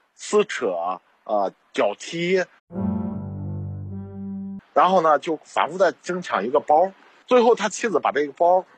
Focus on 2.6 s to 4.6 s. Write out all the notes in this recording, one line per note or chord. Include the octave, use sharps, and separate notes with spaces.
F#2 A2 F3 G3 A3
G1 D3
G3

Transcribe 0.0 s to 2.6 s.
撕扯、呃脚踢，